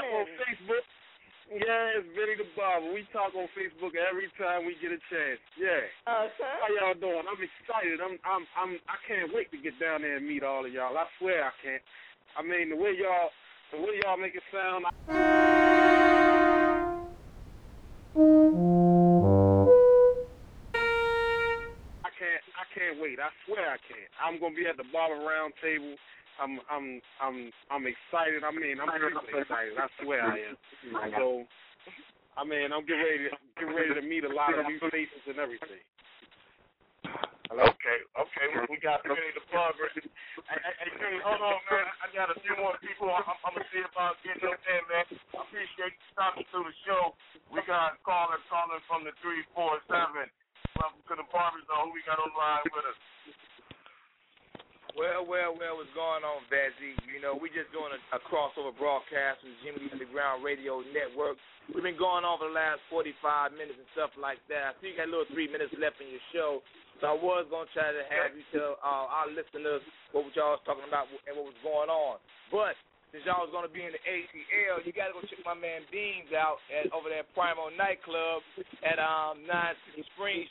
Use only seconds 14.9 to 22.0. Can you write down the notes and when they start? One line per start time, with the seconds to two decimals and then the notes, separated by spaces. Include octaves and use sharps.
15.10 D#4 F4 F#4
18.17 D#4
18.54 F3
19.20 G2
19.66 B4
20.74 A#4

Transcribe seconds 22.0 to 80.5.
I can't I can't wait. I swear I can't. I'm gonna be at the Barber round table. I'm I'm I'm I'm excited. I mean I'm really excited. I swear I am. So I mean I'm getting ready to get ready to meet a lot of new faces and everything. Okay, okay, we got Benny the Barber. Hey, hey, hey, Benny, hold on, man. I got a few more people. I'm, I'm gonna see about getting them in, man. I appreciate you stopping through the show. We got callers calling from the three four seven. Welcome to the Barber Zone. Who we got on line with us? Well, well, well, what's going on, Vazzy? You know, we just doing a, a crossover broadcast from Jimmy Underground Radio Network. We've been going on for the last 45 minutes and stuff like that. I see you got a little three minutes left in your show. So I was going to try to have you tell uh, our listeners what y'all was talking about and what was going on. But since y'all was going to be in the ATL, you got to go check my man Beans out at over there at Primo Nightclub at um 9 Spring